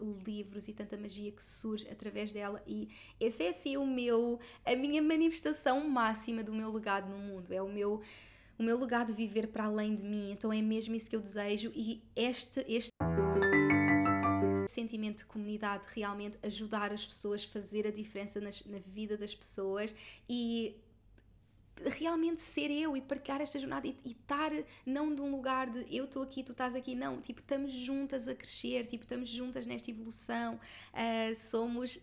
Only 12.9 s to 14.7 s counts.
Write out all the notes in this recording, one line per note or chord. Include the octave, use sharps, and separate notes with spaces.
E2
G3
G3
A6
D3 B6
G2 C#7
G2 B6
G2 E6
G2 D6
G3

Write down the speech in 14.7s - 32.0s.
sentimento de comunidade realmente ajudar as pessoas, fazer a diferença nas, na vida das pessoas e realmente ser eu e partilhar esta jornada e, e estar não de um lugar de eu estou aqui, tu estás aqui, não, tipo, estamos juntas a crescer, tipo, estamos juntas nesta evolução, uh, somos